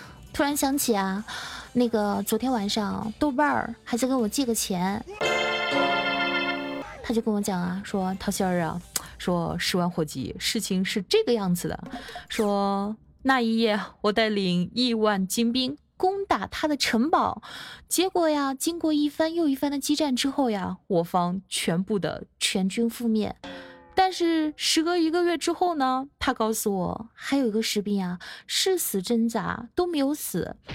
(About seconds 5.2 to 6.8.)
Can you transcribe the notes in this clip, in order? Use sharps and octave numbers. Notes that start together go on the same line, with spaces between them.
D2 F4 C5 F5 A5 C6
C#3 F3 G3 F4